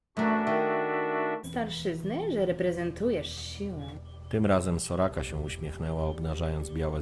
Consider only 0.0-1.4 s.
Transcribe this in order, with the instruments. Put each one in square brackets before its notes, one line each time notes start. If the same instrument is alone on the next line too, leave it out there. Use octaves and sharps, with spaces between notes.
[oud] F#2 E3 [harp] A3 [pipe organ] D4 F#4 E5
[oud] D#3 [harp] G5